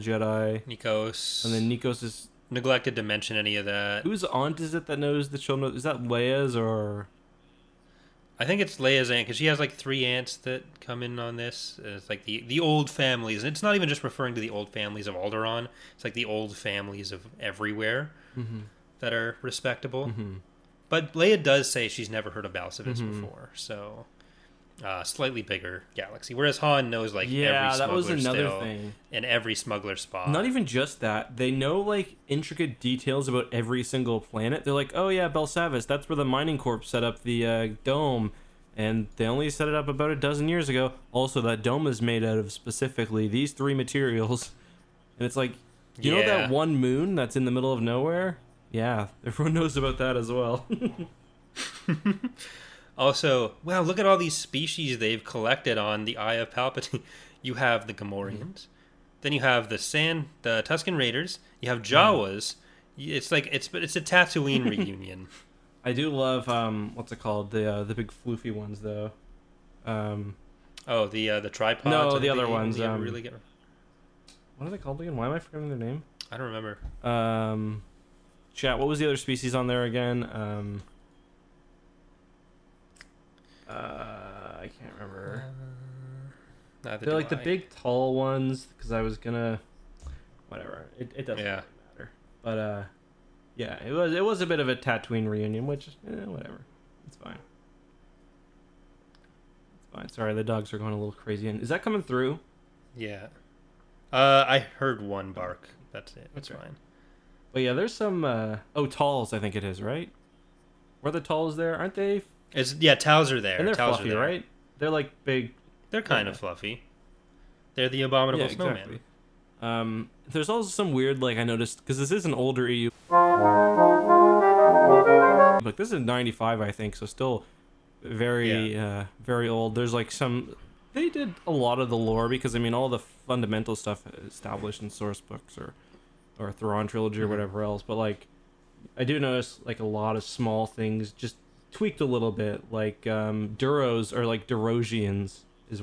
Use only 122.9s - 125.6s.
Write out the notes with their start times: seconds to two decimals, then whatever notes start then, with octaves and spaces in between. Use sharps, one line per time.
123.11 F3 F4
123.34 G#2
123.44 D#4
123.55 G#3
123.76 F3 D#4
123.98 G#2
124.08 F4
124.19 G#3
124.40 G3 G4
124.57 D#4
124.63 F2
124.74 D#4
124.84 C#3
124.89 G4
125.05 C#3 A#4
125.21 C5
125.27 G3
125.38 C#5